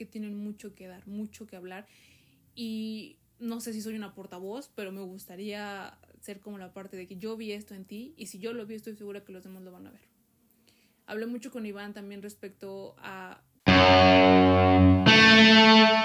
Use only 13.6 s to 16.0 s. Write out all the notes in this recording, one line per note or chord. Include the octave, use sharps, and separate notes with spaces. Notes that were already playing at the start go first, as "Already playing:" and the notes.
F#2
A3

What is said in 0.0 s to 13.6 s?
tienen mucho que dar, mucho que hablar. Y no sé si soy una portavoz, pero me gustaría ser como la parte de que yo vi esto en ti y si yo lo vi estoy segura que los demás lo van a ver. Hablé mucho con Iván también respecto a,